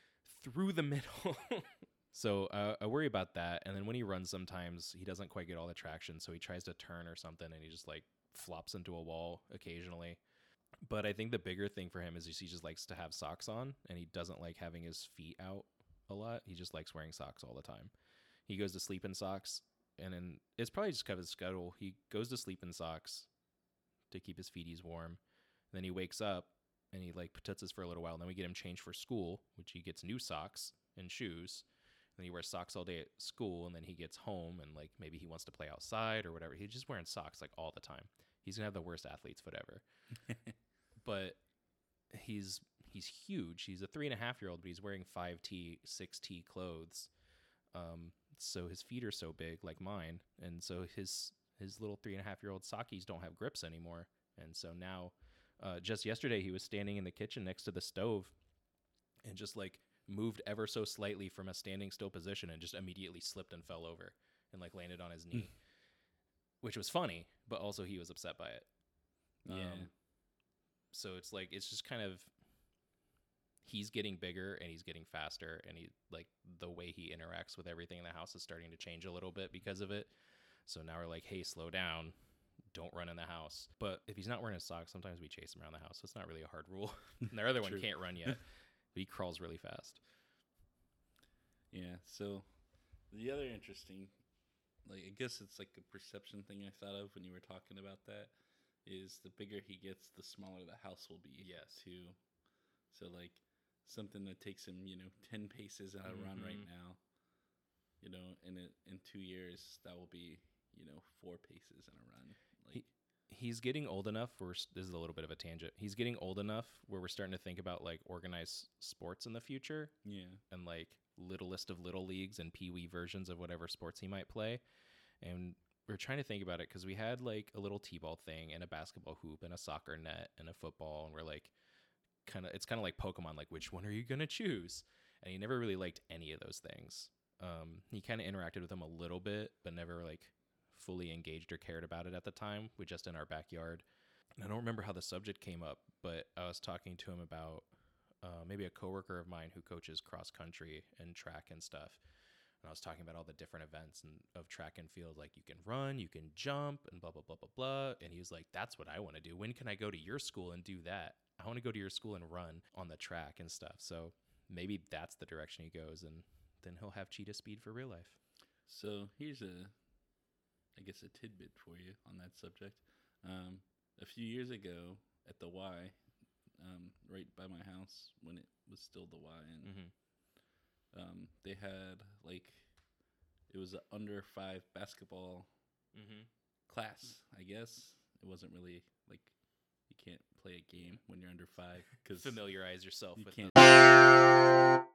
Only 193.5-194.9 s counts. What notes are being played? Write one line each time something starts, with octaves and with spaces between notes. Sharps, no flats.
C3 F4